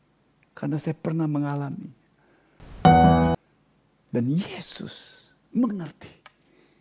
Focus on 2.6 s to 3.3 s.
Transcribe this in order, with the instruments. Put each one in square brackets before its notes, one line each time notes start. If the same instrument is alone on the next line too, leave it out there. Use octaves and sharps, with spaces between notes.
[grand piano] E2 F#5
E3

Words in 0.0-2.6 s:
Karena saya pernah mengalami.